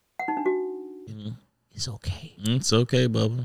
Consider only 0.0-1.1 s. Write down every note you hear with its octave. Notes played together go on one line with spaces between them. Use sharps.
F#5
D#4
D4
F#4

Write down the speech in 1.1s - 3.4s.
Mm-hmm. It's okay. Mm, It's okay, Bubba.